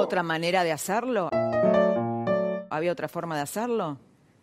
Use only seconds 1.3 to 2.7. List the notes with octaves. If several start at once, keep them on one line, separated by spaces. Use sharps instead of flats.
A#2 E5
D#5
F#3 A3
D5
A#2
F#3 A3 D5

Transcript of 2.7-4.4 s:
¿Había otra forma de hacerlo?